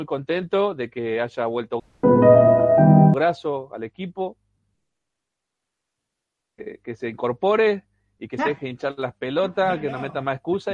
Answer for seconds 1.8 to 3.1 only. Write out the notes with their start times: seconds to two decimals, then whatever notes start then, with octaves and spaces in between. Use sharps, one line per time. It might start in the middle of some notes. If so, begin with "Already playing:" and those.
2.03 A#2 G#3 B3 B4
2.22 D#5
2.34 E5
2.40 D#5
2.59 E5
2.77 D#3 G3 B3 G5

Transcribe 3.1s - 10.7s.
Graso al equipo, que, se incorpore y que se deje hinchar las pelotas, que no meta más excusa